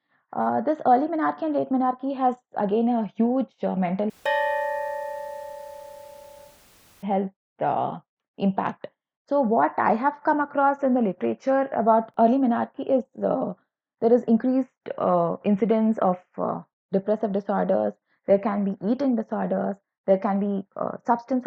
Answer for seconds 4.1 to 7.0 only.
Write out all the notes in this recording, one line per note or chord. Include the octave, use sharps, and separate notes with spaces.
C#5 D5 A5 A6 A#6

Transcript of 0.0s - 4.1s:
Uh, this early menarche and late menarche has again a huge uh, mental